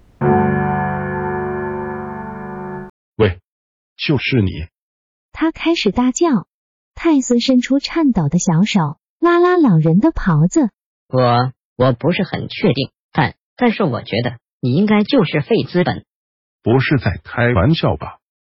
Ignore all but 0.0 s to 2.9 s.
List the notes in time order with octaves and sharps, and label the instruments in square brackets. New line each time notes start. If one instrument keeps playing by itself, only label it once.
[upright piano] D2 G2 D3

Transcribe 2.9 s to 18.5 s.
喂，就是你！他开始大叫。泰斯伸出颤抖的小手，拉拉老人的袍子。我我不是很确定，但但是我觉得你应该就是费资本。不是在开玩笑吧？